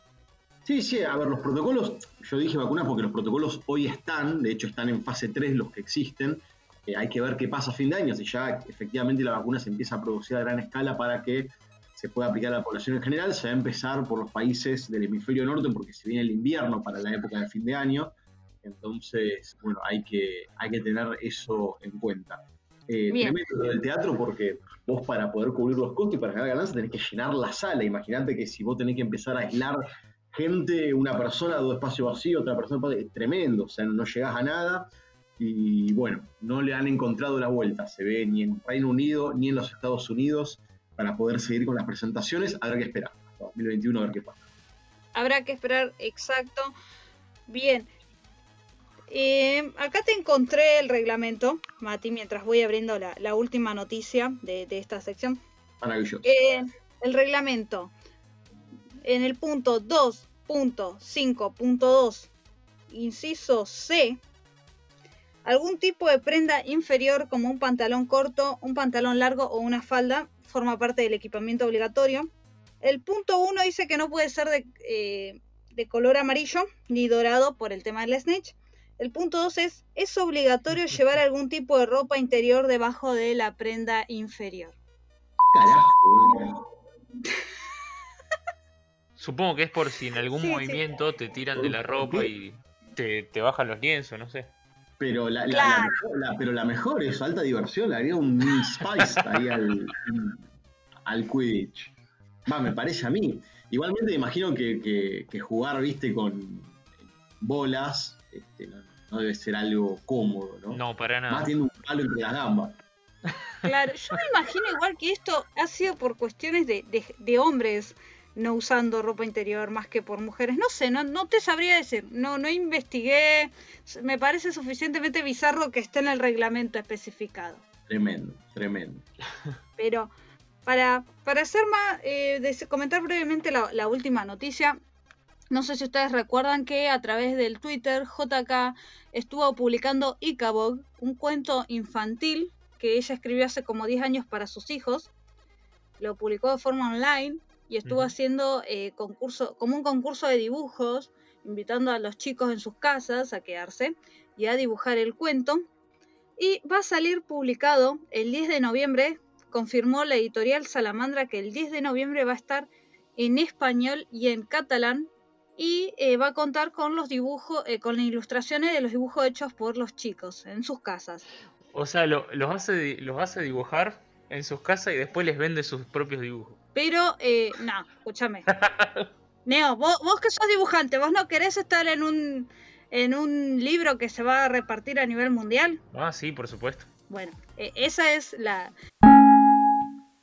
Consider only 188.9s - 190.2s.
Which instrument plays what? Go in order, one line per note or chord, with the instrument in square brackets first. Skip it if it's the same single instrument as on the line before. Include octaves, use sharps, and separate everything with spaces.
[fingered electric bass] A3 C#4 [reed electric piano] G#5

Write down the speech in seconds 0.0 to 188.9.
Sí, sí, a ver, los protocolos, yo dije vacunas porque los protocolos hoy están, de hecho están en fase 3 los que existen. Eh, hay que ver qué pasa a fin de año, si ya efectivamente la vacuna se empieza a producir a gran escala para que se pueda aplicar a la población en general. Se va a empezar por los países del hemisferio norte porque se viene el invierno para la época de fin de año. Entonces, bueno, hay que, hay que tener eso en cuenta. Eh, lo del teatro porque vos para poder cubrir los costos y para ganar ganancias tenés que llenar la sala. Imagínate que si vos tenés que empezar a aislar gente, una persona, dos espacios vacíos, otra persona, es tremendo, o sea, no llegás a nada. y bueno, no le han encontrado la vuelta, se ve ni en Reino Unido ni en los Estados Unidos para poder seguir con las presentaciones. Habrá que esperar hasta 2021 a ver qué pasa. Habrá que esperar, exacto. Bien. Eh, acá te encontré el reglamento, Mati, mientras voy abriendo la, última noticia de, esta sección. Maravilloso. Eh, el reglamento. En el punto 2.5.2, inciso C, algún tipo de prenda inferior como un pantalón corto, un pantalón largo o una falda forma parte del equipamiento obligatorio. El punto 1 dice que no puede ser de, eh, de, color amarillo ni dorado por el tema del snitch. El punto 2 es, es obligatorio llevar algún tipo de ropa interior debajo de la prenda inferior. Carajo. Supongo que es por si en algún movimiento te tiran de la ropa y te, te bajan los lienzos, no sé. Pero la, la, pero la mejor es alta diversión, le haría un spice ahí al, al Quidditch. Va, me parece a mí. Igualmente imagino que, que, jugar, viste, con bolas este, no, debe ser algo cómodo, ¿no? No, para nada. Más tiene un palo entre las gambas. Claro, yo me imagino igual que esto ha sido por cuestiones de, de, de hombres no usando ropa interior más que por mujeres. No sé, no, no te sabría decir. No, no investigué. Me parece suficientemente bizarro que esté en el reglamento especificado. Tremendo, tremendo. Pero para, para hacer más, eh, comentar brevemente la, última noticia. No sé si ustedes recuerdan que a través del Twitter JK estuvo publicando Icabog, un cuento infantil que ella escribió hace como 10 años para sus hijos. Lo publicó de forma online y estuvo haciendo eh, concurso, como un concurso de dibujos, invitando a los chicos en sus casas a quedarse y a dibujar el cuento. Y va a salir publicado el 10 de noviembre, confirmó la editorial Salamandra que el 10 de noviembre va a estar en español y en catalán y eh, va a contar con los dibujos, eh, con las ilustraciones de los dibujos hechos por los chicos en sus casas. O sea, lo, los, hace, los hace dibujar en sus casas y después les vende sus propios dibujos. Pero, eh, no, escúchame. Neo, vos, que sos dibujante, ¿vos no querés estar en un, en un libro que se va a repartir a nivel mundial? Ah, sí, por supuesto. Bueno, eh, esa es la,